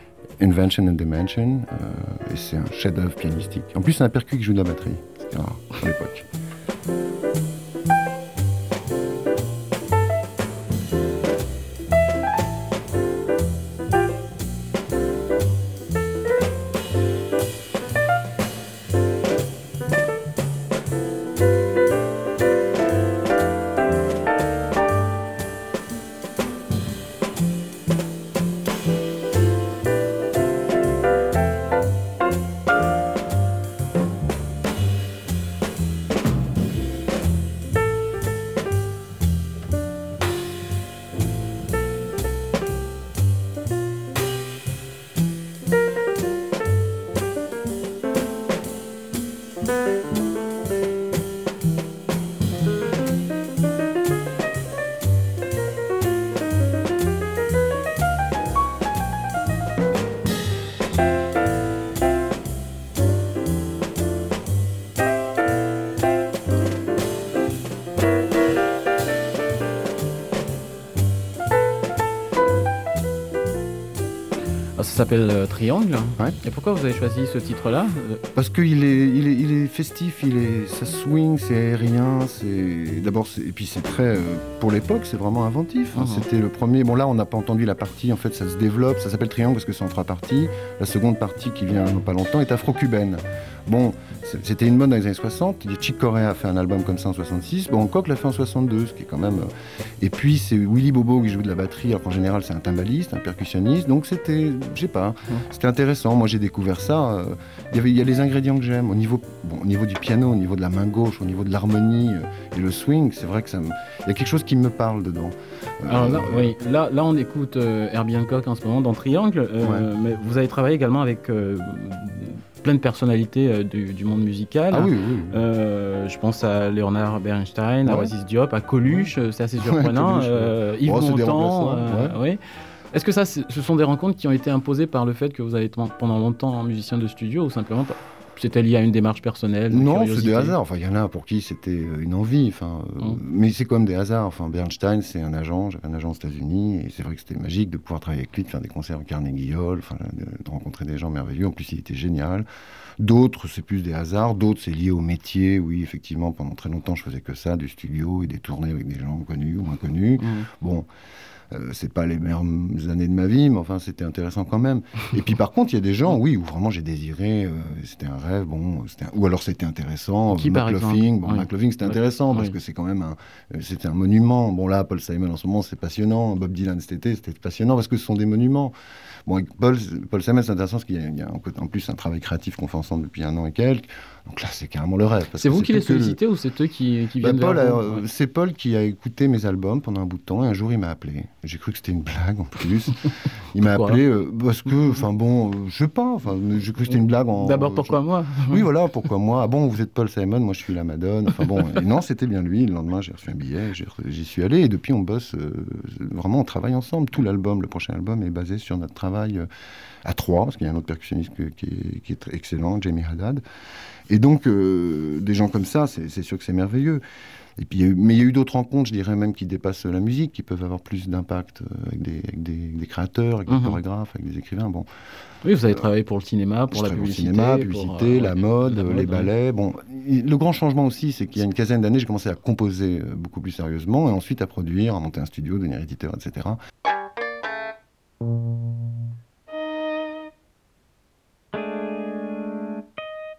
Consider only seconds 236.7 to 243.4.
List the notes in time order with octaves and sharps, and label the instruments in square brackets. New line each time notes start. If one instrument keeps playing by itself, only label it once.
[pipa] G3 G#4 G#5 C#6
A#3 D5
C#3 A3
[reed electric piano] A#2
[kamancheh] D#4 D#5
[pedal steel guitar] G#3 A3 D4 G#4
D#5